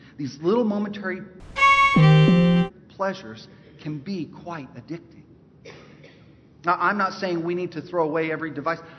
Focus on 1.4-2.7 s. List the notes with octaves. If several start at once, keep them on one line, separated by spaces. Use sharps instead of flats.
C#5 C#6
D#3 C4 G4
F3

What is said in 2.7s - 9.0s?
pleasures can be quite addicting. Now, I'm not saying we need to throw away every device.